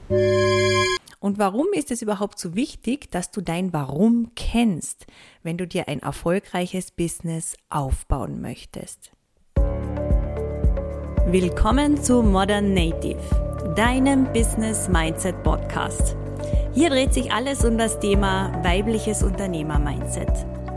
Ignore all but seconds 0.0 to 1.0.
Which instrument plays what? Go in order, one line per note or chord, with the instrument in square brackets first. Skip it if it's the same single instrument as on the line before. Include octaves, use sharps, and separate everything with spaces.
[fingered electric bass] G#2 [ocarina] F#4 [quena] D5 [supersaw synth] C6 G#6 D7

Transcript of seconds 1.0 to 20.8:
Und warum ist es überhaupt so wichtig, dass du dein Warum kennst, wenn du dir ein erfolgreiches Business aufbauen möchtest? Willkommen zu Modern Native, deinem Business Mindset Podcast. Hier dreht sich alles um das Thema weibliches Unternehmer-Mindset.